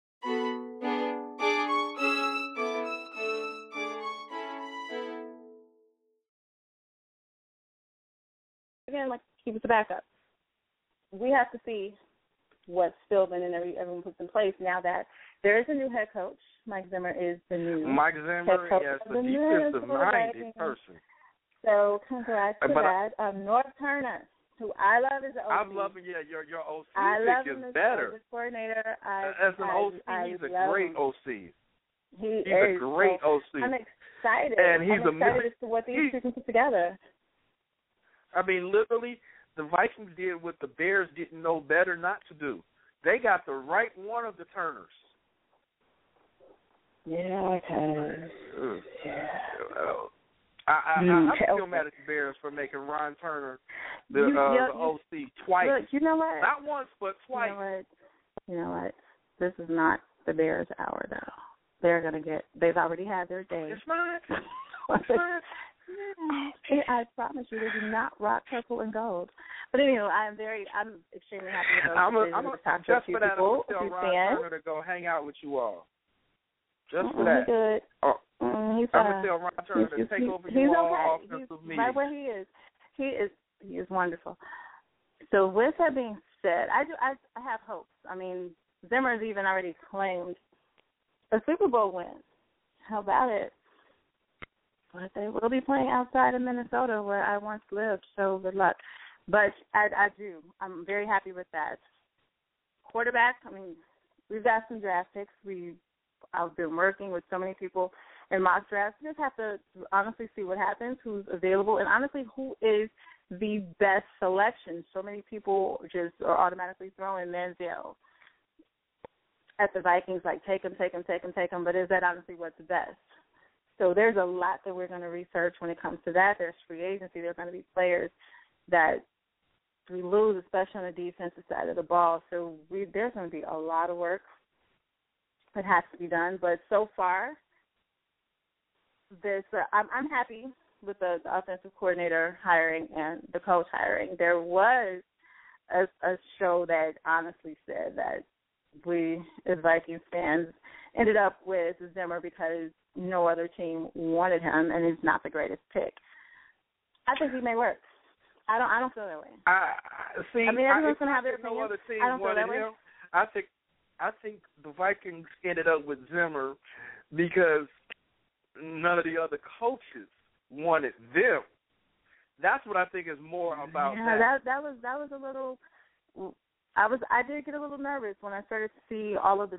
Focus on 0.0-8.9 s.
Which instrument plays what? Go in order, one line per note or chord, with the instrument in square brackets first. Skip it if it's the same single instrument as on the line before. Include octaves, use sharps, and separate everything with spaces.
[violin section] B3 F#4 A4 B5
B3 D4 G#4
D4 G#4 D6
C#6
C#4 G#4 E6
B3 E4 A4 D6
E6
A3 D4 A4 E6
A3 D4 G#4 D6
C#6
C#4 E4 A4 B5
B5
B3 E4 A4